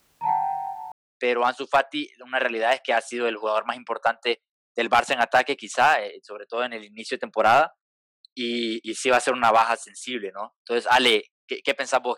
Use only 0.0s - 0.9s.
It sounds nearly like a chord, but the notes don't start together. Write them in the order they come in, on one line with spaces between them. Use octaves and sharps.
A#5 A5 F#5 G5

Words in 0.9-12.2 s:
pero Ansu Fati, una realidad es que ha sido el jugador más importante del Barça en ataque, quizá, eh, sobre todo en el inicio de temporada, y, y sí va a ser una baja sensible, ¿no? Entonces, Ale, ¿qué, qué pensás vos?